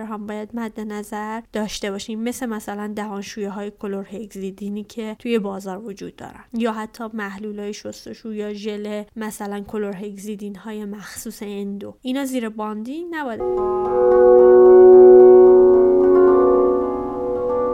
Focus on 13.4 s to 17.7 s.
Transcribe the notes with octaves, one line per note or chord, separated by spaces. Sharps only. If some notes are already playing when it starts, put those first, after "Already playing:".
Already playing: B2 G#4
G#3
B2
B2 F#4
F#3
F#3
B2
F#3
F#2
C#3
F#2 F#4
F4
B2 D4
G#3
G#3
B2
B2 C#4
D4